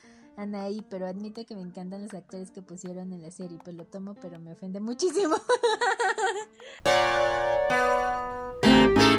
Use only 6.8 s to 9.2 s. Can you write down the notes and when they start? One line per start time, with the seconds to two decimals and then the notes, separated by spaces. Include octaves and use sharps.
6.86 A#2 C#5 D5 F#5
7.70 B3
8.63 A1 A#2 D3 A3 A#3 C4 G4
8.96 A2 A3 A#3 C#4 D#4 G#4 A4 G#5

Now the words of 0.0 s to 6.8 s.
Anaí, pero admite que me encantan los actores que pusieron en la serie. Pues lo tomo, pero me ofende muchísimo.